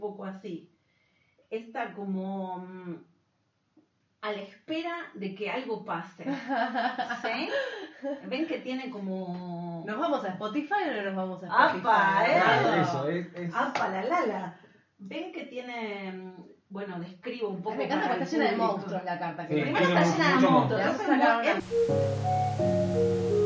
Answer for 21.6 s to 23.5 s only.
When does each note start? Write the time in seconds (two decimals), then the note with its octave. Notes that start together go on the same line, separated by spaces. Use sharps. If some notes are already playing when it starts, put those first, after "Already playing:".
Already playing: F#2 A#2
21.71 A#4
21.88 G#2 C#3 C#5
22.24 F#5
22.59 F#2 A#2 D#5
22.95 A#4
23.29 G#4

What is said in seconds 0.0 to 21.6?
poco así. Está como mm, a la espera de que algo pase. ¿Sí? Ven que tiene como... ¿Nos vamos a Spotify o no nos vamos a Spotify? ¡Apa, eh! Claro. eso, es, es- ¡Ah, para la la! Ven que tiene... mm, Bueno, describo un poco Me encanta porque está llena de monstruos la carta. Que Sí, Primero está llena de monstruos. monstruo. Es